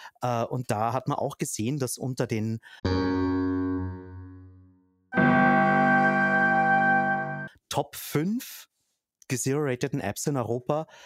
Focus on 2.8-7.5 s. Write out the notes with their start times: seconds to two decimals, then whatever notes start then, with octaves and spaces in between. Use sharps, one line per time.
2.85 F#2
5.14 G1 B3 G5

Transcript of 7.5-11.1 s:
Top 5 gezero-rateden Apps in Europa